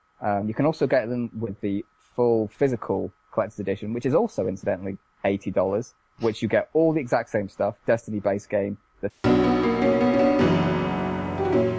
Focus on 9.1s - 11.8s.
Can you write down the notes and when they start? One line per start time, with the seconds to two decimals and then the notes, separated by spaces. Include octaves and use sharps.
9.24 B1 B2 F#3 B3 D4
9.44 B3
9.63 A#3
9.82 A#3 C#4
10.01 B3
10.14 C#4
10.19 B3 D4
10.39 F#1 F#2 E3
11.38 G4
11.45 F#4
11.52 A#2 F#3 C#4 E4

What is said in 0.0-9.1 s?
Um, you can also get them with the full physical collector's edition, which is also incidentally eighty dollars, which you get all the exact same stuff: Destiny base game, the